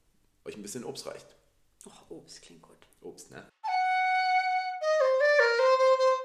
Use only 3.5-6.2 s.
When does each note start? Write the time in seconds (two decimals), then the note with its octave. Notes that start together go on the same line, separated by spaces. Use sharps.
3.63 A5
3.68 F#5
4.81 D#5
5.00 C5
5.20 D5
5.39 A#4
5.58 C5
5.78 C5
5.98 C5